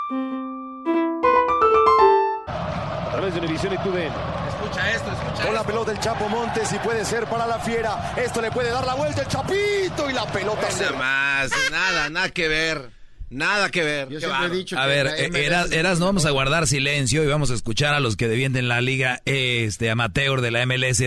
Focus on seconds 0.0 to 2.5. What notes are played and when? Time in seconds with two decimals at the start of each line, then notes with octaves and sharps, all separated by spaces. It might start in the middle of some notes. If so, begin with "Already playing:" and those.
Already playing: D6
0.11 C4
0.85 E4
1.23 B4 C6
1.36 B5
1.48 D6
1.61 A4 E6
1.74 D6
1.86 C6
1.99 G4 A5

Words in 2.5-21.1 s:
A través de Univisión y TUDN. Escucha esto, escucha Con la pelota el Chapo Montes y puede ser para la fiera. Esto le puede dar la vuelta el Chapito y la pelota Nada más, nada, nada que ver. Nada que ver. Yo siempre he dicho A ver, eh, eras, eras, no vamos a guardar silencio y vamos a escuchar a los que defienden la liga este amateur de la MLS.